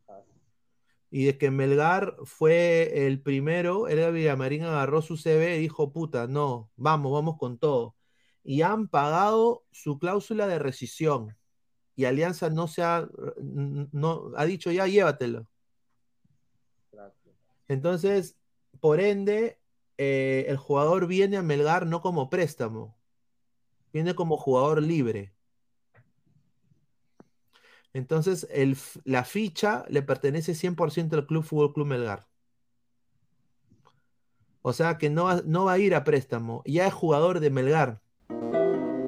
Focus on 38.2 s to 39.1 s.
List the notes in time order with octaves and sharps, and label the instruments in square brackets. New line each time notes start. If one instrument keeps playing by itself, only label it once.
[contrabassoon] A#2 [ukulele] D#4
[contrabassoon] A#2
[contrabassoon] E3 [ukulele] G4 B4 E5
[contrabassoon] F3
[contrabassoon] C3 [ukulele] D#4
[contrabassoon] B2
C3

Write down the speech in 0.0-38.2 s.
Y de que Melgar fue el primero, Edgar Villamarín agarró su CV y dijo, puta, no, vamos, vamos con todo. Y han pagado su cláusula de rescisión. Y Alianza no se ha, no, ha dicho ya, llévatelo. Entonces, por ende, eh, el jugador viene a Melgar no como préstamo, viene como jugador libre. Entonces, el, la ficha le pertenece 100% al Club Fútbol Club Melgar. O sea que no va, no va a ir a préstamo. Ya es jugador de Melgar,